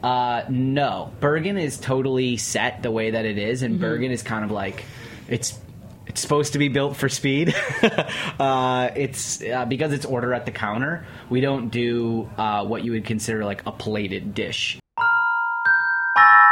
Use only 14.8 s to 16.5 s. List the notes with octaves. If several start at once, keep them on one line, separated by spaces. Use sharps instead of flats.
A#5 B5 F6
G6
G#5 B5 C#6 E6 A6 A#6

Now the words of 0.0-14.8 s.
Uh, no, Berg'n is totally set the way that it is, Mm-hmm. and Berg'n is kind of like it's. It's supposed to be built for speed. uh, it's uh, because it's order at the counter. We don't do uh, what you would consider like a plated dish.